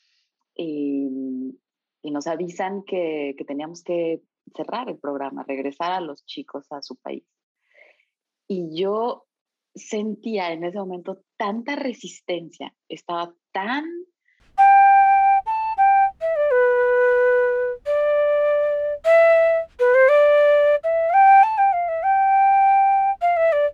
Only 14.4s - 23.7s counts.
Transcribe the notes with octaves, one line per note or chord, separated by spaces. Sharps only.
G5
A5
G5
E5
D5
B4
D5
E5
B4
C5
D5
E5
F5
G5
A5
G5
F5
E5
G5
F5
E5
D5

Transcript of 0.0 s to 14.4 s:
Y, y nos avisan que, que teníamos que cerrar el programa, regresar a los chicos a su país. Y yo sentía en ese momento tanta resistencia, estaba tan